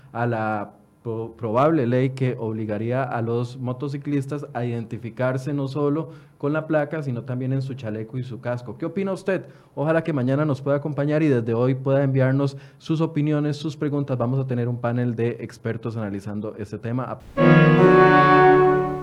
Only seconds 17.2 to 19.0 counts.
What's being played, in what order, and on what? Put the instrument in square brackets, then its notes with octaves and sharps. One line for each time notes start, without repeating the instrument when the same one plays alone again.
[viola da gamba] D#3 F3 B3 [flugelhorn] C#5
[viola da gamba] D3 [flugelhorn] F#3 [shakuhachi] F#4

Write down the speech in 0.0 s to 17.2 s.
a la probable ley que obligaría a los motociclistas a identificarse no solo con la placa, sino también en su chaleco y su casco. ¿Qué opina usted? Ojalá que mañana nos pueda acompañar y desde hoy pueda enviarnos sus opiniones, sus preguntas. Vamos a tener un panel de expertos analizando este tema a